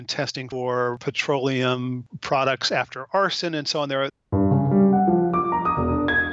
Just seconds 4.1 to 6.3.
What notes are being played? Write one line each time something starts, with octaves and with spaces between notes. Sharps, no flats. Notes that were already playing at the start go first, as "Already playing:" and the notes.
G2
C#3
G3
F#5
F3
D6
A#5
D#6
E1
D4
G#6